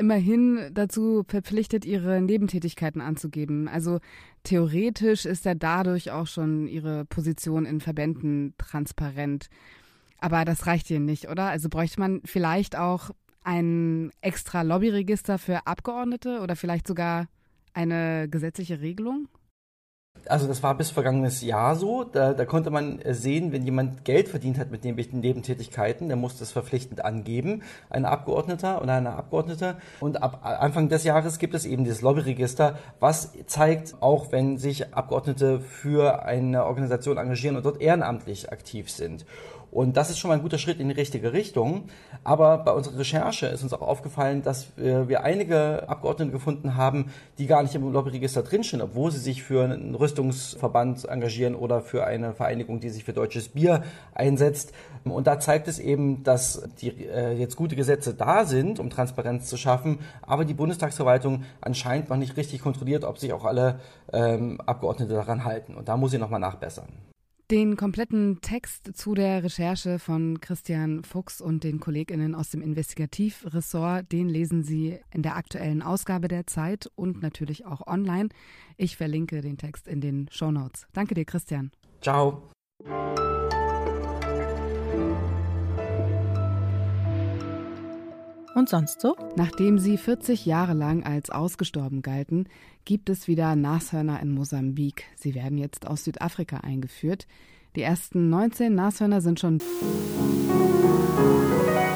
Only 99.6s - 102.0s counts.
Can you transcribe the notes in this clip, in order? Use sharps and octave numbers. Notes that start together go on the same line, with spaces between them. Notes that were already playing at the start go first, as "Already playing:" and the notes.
Already playing: F4
F2 D#3 G#3
F#2 C#3 G#3
F2 C#3 F3 G#3 F#4
F#4
F4
D#2 D#3 F#3 F#4
F2 C#3 F3 G#3 G#4
G#2 D#3 F#3 B4
C#5
D#5
F#5